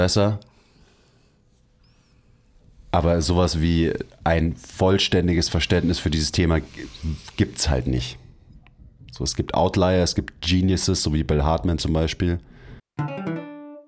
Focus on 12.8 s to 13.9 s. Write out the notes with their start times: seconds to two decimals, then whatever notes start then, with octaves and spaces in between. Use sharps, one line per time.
12.99 D3
13.08 C#4
13.17 G3
13.27 E3
13.36 D4